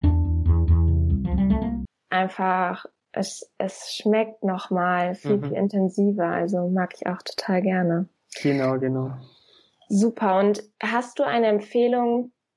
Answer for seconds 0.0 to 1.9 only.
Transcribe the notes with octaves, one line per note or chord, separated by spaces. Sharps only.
E2 D4
E2
E2
E2
C3
C2
F3
C2
G3
C2 A3
A#3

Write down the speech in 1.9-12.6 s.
Einfach, es, es schmeckt nochmal viel, mhm. viel intensiver. Also mag ich auch total gerne. Genau, genau. Super. Und hast du eine Empfehlung,